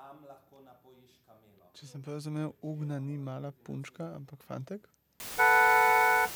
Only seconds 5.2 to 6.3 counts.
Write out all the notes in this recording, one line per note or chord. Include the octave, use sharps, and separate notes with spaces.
A4 B4 F#5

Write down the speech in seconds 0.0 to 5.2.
napojiš kamelo. Če sem prav razumel, Ugna ni mala punčka, ampak fantek.